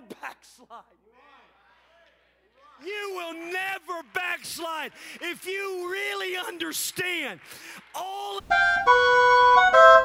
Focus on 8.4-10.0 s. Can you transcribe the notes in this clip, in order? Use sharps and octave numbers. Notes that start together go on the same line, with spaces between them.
F5 G5
B4 C#6
F#5
C5 E5